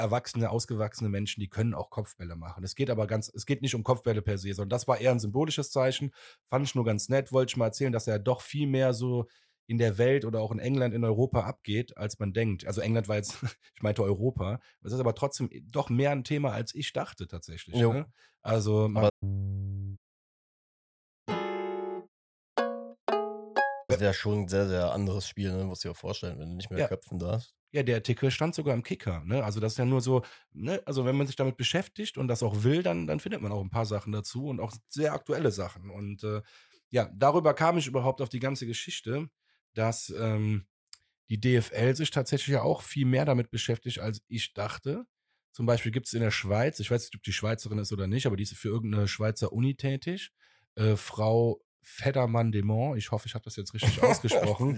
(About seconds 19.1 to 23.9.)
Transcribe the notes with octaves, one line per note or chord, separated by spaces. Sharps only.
G2
G3 F4 F#4 G#4 A4
A#3 B4 C#5
A3 G#4
C#5 G#5